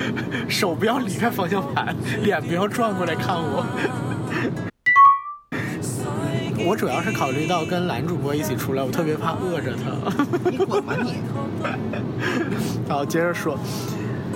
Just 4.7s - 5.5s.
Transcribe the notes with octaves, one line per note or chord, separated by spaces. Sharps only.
B6
C#6
D6